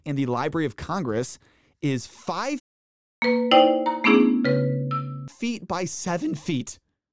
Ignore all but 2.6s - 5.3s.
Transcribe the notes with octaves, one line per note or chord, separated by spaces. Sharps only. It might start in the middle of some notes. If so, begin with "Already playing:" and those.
A#3 B4
D#4 E4 C5 D5 G5
A#5
A3 B3 C#4 D4 E4 G#4
C#3 B4
E6